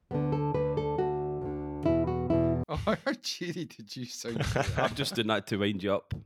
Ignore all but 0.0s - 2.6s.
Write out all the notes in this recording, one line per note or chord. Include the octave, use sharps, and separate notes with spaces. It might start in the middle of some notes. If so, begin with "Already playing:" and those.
D2 D3 B3
A4
D2 D3 B4
A4
D2 D3 F#4
D2 D3
E2 B2 E4
F#4
E2 B2 E4